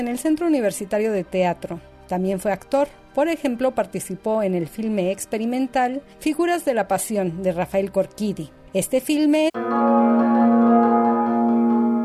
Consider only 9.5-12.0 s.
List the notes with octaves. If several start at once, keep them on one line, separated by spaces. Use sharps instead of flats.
A#2 B3
G#3 C#4
D#4
G#3
D#4
A#2 C#4
B3
A#2
B3
G#3
A#3
G#3 B3
A#2
A#2
G#3
G#3